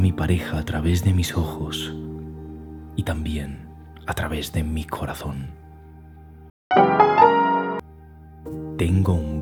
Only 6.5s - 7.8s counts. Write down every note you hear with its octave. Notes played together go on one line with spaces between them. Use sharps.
F#5
F#2 C#3 E3 G#3 B3 G4 G5
G#4 G#5
A5
A#4 A#5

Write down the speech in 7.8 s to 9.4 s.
Tengo un